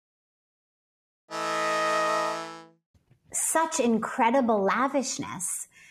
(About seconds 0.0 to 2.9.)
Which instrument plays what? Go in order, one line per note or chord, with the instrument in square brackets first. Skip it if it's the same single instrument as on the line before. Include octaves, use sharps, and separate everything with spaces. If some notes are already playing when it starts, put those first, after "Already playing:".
[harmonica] E3 A3 [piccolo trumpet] D#5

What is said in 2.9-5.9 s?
such incredible lavishness.